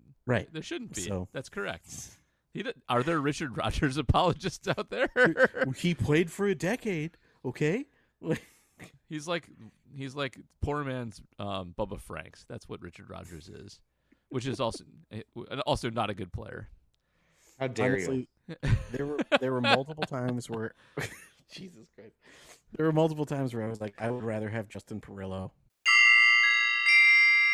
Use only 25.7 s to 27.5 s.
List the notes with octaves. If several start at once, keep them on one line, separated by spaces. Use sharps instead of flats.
D6 E6 B6 C7 F7
G#6
C7 D7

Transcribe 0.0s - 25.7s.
Right. There shouldn't be. So- That's correct. He, d- are there Richard Rodgers apologists out there? he played for a decade. Okay. he's like he's like poor man's um, Bubba Franks. That's what Richard Rodgers is, which is also also not a good player. How dare Honestly, there were there were multiple times where Jesus Christ. There were multiple times where I was like, I would rather have Justin Perillo